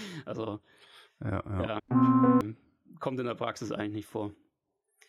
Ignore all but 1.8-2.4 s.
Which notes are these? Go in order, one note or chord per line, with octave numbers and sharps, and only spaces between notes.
B2 C4
B3